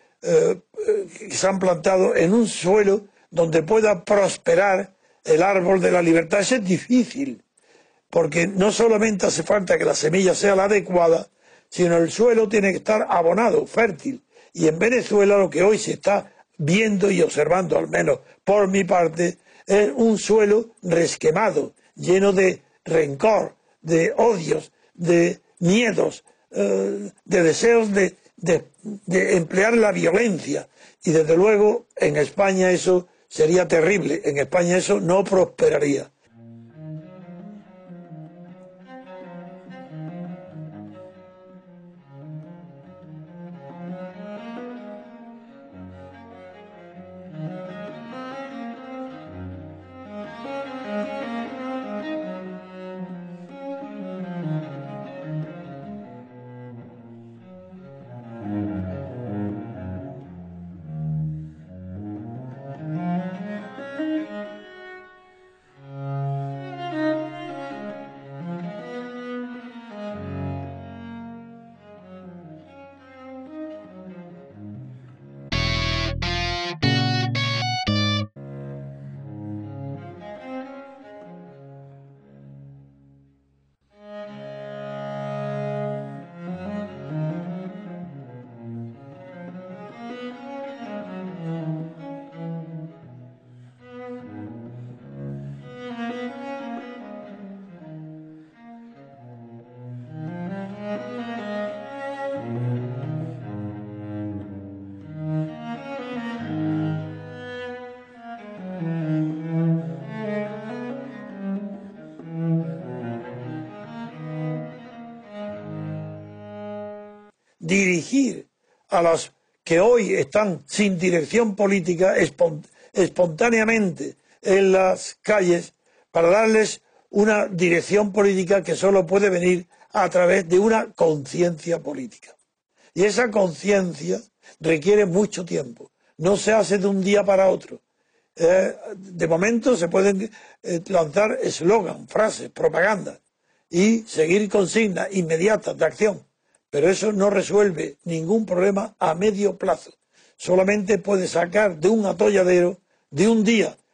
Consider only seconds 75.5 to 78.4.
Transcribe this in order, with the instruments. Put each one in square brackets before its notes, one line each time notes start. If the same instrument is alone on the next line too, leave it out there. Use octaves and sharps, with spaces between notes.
[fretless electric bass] E1 [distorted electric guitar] E4 C#5
[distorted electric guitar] F3 F4
[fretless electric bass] A#2 C#3 [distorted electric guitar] F#4
[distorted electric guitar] C#2 C#5
F#5
[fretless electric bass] G#2 [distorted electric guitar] D5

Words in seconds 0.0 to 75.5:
eh, que se han plantado en un suelo donde pueda prosperar el árbol de la libertad. Eso es difícil, porque no solamente hace falta que la semilla sea la adecuada, sino el suelo tiene que estar abonado, fértil. Y en Venezuela lo que hoy se está viendo y observando, al menos por mi parte, es un suelo resquemado, lleno de rencor, de odios, de miedos, eh, de deseos de, de emplear la violencia. Y desde luego en España eso sería terrible, en España eso no prosperaría.